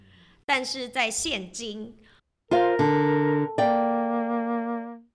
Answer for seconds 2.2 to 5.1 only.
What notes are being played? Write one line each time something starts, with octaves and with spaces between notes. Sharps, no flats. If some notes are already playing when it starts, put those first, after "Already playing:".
F4 A#4 C5 F5
D3
A#3 D5 G5